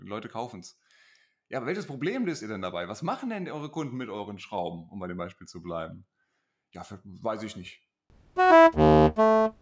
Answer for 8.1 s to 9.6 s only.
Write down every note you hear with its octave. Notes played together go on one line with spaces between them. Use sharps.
F#4
E4
D#2
A3